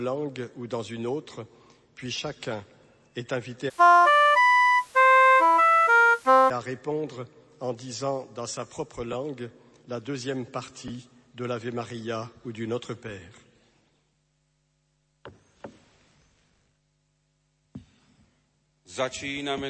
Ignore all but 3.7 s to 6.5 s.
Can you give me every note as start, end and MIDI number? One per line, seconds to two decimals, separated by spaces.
3.79 4.05 65
4.06 4.34 74
4.36 4.79 83
4.96 5.40 72
5.40 5.57 64
5.58 5.86 76
5.88 6.13 70
6.26 6.48 60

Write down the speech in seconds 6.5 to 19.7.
à répondre en disant dans sa propre langue la deuxième partie de l'Ave Maria ou du Notre Père. Začíname